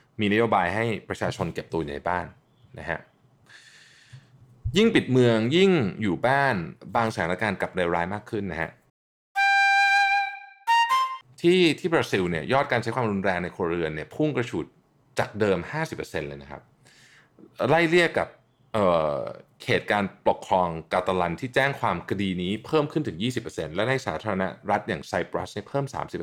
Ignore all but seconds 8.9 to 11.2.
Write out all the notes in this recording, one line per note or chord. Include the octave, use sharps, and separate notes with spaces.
G5
A#5
C6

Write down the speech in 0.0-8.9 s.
มีนโยบายให้ประชาชนเก็บตัวอยู่ในบ้านนะฮะยิ่งปิดเมืองยิ่งอยู่บ้านบางสถานการณ์กับเลวร้ายมากขึ้นนะฮะ